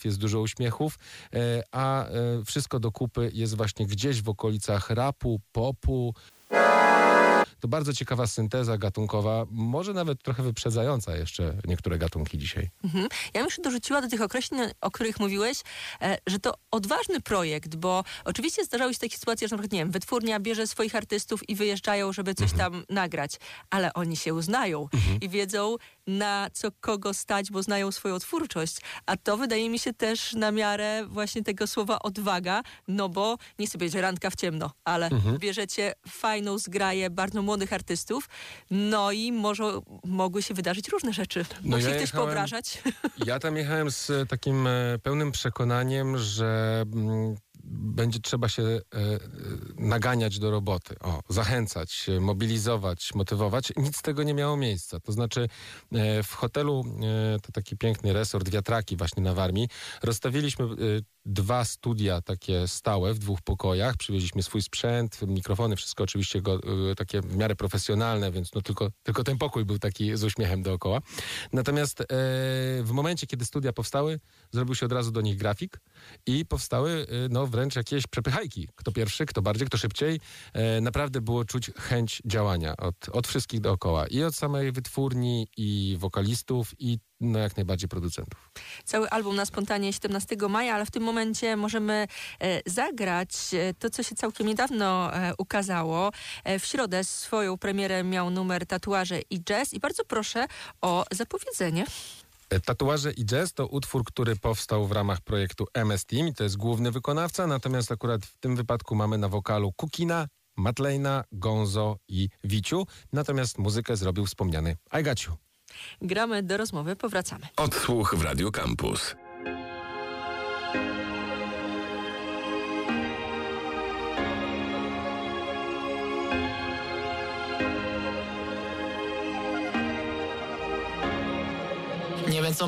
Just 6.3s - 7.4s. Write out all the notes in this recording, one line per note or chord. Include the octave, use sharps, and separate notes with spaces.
F#3 A3 A#3 D4 G#4 B4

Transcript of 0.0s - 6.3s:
jest dużo uśmiechów, e, a wszystko do kupy jest właśnie gdzieś w okolicach rapu, popu.